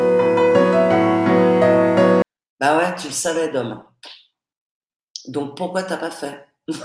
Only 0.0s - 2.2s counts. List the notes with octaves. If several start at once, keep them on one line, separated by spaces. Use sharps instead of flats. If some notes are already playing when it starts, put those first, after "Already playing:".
Already playing: A2 F#3 B3 B4
A2 B4
B4
F#3 B3 C#5
E5
A2 F#5
F#3 B3
A2 D#5
F#3 B3 C#5